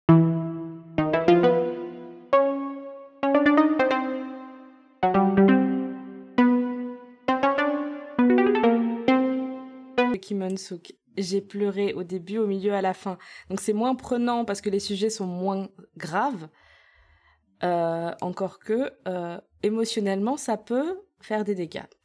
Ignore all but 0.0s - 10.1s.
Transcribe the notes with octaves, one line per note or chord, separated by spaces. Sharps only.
E3 E4
D#3 D#4
E3 E4
F3 F4
B3 B4
C#4 C#5
C#4 C#5
D4 D5
D4 D5
D#4 D#5
C4 C5
C4 C5
F#3 F#4
G3 G4
G3 G4
C4 C5
B3 B4
C4 C5
C#4 C#5
D4 D5
B3 B4
F#4
G4
G#4
A4
A#3 A#4
C4 C5
B3 B4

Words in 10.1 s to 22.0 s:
Kim Eun-suk. J'ai pleuré au début, au milieu, à la fin. Donc c'est moins prenant parce que les sujets sont moins graves. Euh, encore que euh, émotionnellement, ça peut faire des dégâts.